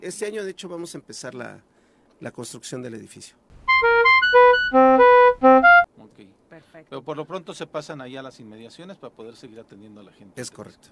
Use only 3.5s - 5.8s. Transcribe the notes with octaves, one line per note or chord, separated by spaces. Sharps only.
C6
A#4
C6
F#6
B4
F#6
C4
B4
C4
F5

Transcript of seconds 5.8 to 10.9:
Ok. Perfecto. Pero por lo pronto se pasan allá a las inmediaciones para poder seguir atendiendo a la gente. Es correcto.